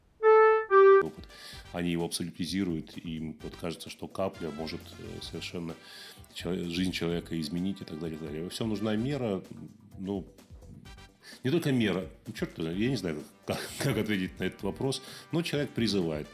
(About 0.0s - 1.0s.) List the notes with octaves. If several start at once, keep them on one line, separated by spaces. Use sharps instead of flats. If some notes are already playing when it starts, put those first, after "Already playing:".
A4
G4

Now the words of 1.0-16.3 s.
опыт, они его абсолютизируют, и им вот кажется, что капля может э, совершенно жизнь человека изменить и так далее. И так далее. Во всем нужна мера, ну, не только мера, ну, черт я не знаю, как, как ответить на этот вопрос, но человек призывает.